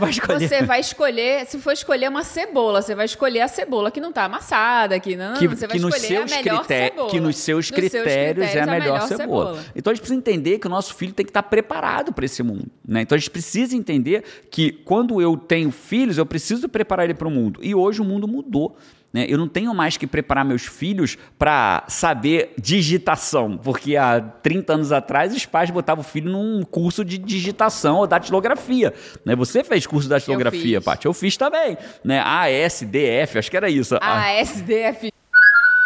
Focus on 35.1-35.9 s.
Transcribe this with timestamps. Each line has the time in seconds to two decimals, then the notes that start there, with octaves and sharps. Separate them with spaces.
35.34 F#6
35.42 G#6
35.53 F6
35.62 F#6